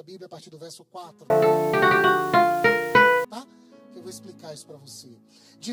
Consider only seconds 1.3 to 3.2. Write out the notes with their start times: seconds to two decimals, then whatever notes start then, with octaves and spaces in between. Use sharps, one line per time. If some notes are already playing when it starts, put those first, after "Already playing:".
Already playing: D3 F3 A3 C4
1.42 A4
1.73 G4
1.82 F#4
1.91 G4
2.04 F#4
2.34 F4
2.64 A#4
2.95 B4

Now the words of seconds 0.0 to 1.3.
Bíblia a partir do verso 4,